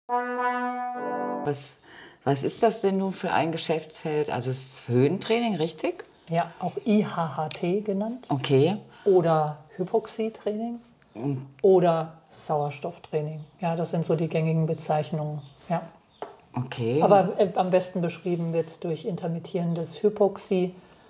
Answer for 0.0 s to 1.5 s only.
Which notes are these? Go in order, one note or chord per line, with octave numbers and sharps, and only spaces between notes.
B3
B3
E2 D3 G3 B3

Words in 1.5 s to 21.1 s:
Was, was ist das denn nun für ein Geschäftsfeld? Also es ist Höhentraining, richtig? Ja, auch IHHT genannt. Okay. Oder Hypoxietraining. Oder Sauerstofftraining. Ja, das sind so die gängigen Bezeichnungen. Ja. Okay. Aber äh, am besten beschrieben wird es durch intermittierendes Hypoxie,